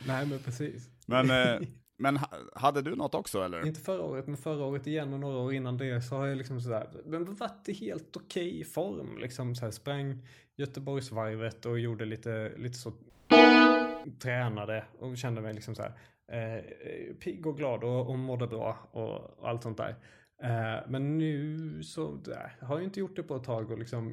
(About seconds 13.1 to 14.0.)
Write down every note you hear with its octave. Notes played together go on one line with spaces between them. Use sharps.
B3 D#4 A#4 E5 G#5